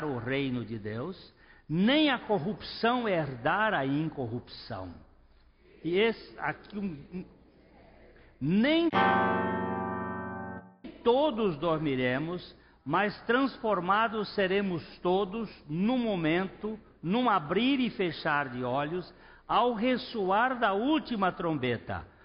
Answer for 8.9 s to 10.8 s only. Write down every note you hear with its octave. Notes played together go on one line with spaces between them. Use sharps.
F#2 A#2 G3 A3 C4